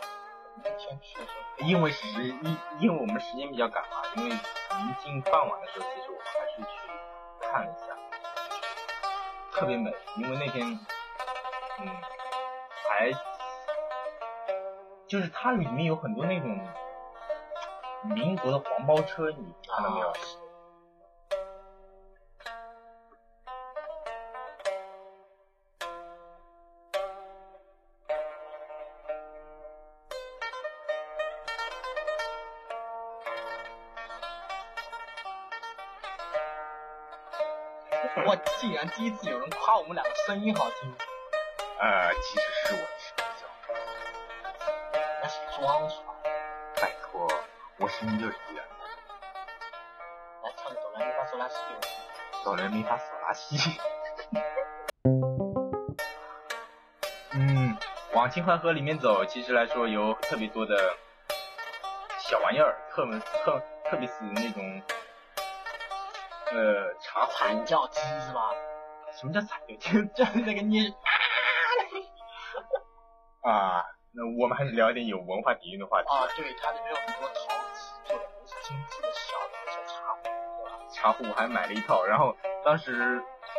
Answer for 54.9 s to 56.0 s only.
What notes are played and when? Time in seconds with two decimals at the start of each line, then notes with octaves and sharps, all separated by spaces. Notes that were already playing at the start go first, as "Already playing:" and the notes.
55.05 C3
55.22 C4
55.40 G3
55.56 C4
55.73 G#4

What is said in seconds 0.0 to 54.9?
上，因为时因因为我们时间比较赶嘛，因为临近傍晚的时候，其实我们还是去看了一下，特别美。因为那天，嗯，还就是它里面有很多那种民国的黄包车，你看到没有？啊我竟然第一次有人夸我们两个声音好听，呃，其实是我的声音小孩，那是装的。我声音就是这样。来唱个哆来咪发嗦拉西。哆来咪发嗦拉西。